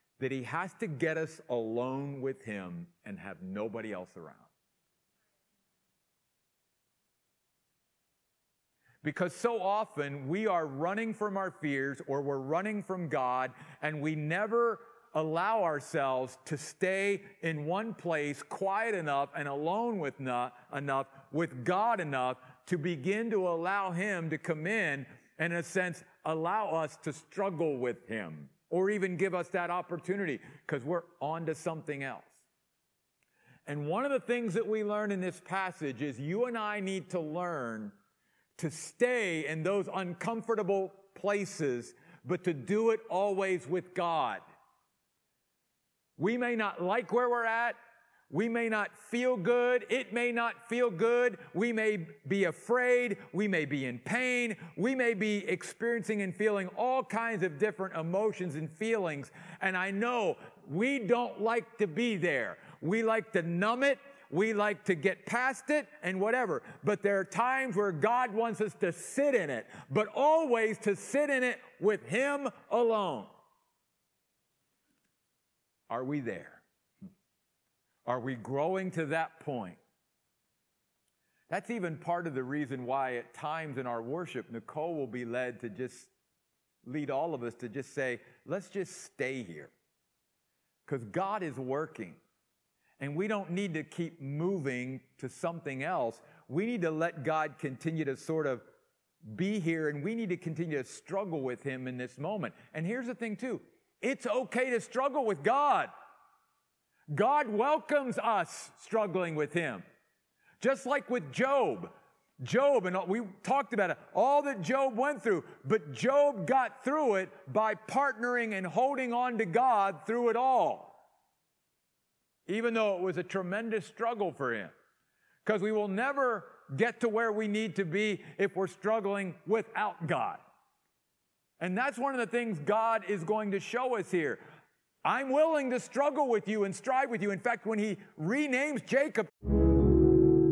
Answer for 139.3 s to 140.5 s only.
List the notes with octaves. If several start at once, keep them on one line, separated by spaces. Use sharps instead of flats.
C#2 E3 G#3
B2 D3 E4 F#4